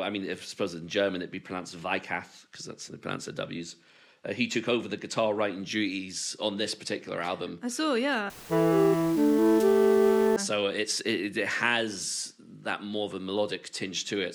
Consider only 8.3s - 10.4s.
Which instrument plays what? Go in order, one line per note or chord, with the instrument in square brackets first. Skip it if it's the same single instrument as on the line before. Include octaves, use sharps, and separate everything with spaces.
[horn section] E3 [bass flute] A4
[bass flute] G4
E4
[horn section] A3 [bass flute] D4
[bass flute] E4
G4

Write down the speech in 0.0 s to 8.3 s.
I mean, if I suppose in German it'd be pronounced Weikath because that's the pronounce W's. Uh, he took over the guitar writing duties on this particular album. I saw, yeah.